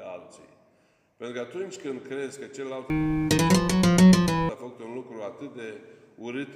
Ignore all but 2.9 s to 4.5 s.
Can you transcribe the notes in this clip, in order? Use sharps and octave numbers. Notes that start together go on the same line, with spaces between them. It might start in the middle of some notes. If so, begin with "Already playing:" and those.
Already playing: D#3
D#3
E3
F#3
F3
F#3
F3
F#3
F3
E3